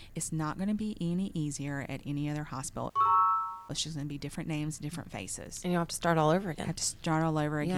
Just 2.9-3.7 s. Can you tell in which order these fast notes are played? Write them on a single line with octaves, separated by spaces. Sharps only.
C#6 E6 A#5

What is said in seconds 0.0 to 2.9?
It's not going to be any easier at any other hospital.